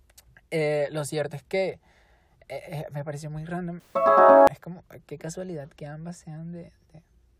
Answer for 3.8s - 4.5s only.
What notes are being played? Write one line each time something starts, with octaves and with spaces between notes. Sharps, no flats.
C#5 E5
E4 G#4
D#4 F#4
C#4 E4